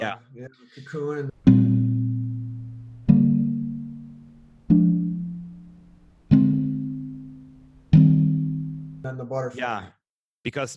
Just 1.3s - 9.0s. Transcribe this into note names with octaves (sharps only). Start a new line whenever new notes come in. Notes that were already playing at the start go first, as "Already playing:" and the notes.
A#2 G3 C4
D3 G3 A#3
F3 G#3 D4
D3 G#3 C4
D#3 G3 C4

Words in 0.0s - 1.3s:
yeah. yeah cocoon and